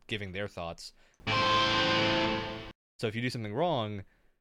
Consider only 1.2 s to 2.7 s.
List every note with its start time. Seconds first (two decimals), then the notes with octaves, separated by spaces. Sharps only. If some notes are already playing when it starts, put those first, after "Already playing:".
1.27 A2 C5